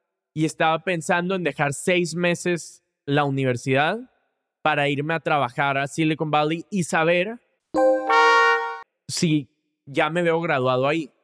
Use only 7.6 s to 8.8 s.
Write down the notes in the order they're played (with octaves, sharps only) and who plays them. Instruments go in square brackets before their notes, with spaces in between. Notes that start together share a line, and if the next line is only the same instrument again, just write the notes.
[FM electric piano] D#4 C5 G5
[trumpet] A#4 [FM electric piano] G5 C#6 F#6